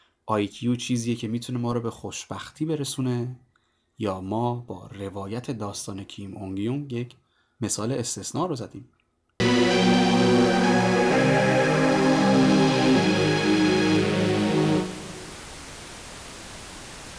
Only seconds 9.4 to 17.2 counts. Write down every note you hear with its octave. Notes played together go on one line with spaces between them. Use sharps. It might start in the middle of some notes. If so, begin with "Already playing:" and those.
Already playing: A#2 F#3 B3 B5
G5
G5
G#5
C3 D#3 G3 C4
G#5
G#5
G#2 D#3 F#3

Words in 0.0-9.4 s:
IQ چیزیه که می‌تونه ما رو به خوشبختی برسونه؟ یا ما با روایت داستان کیم اونگیونگ یک مثال استثنا رو زدیم؟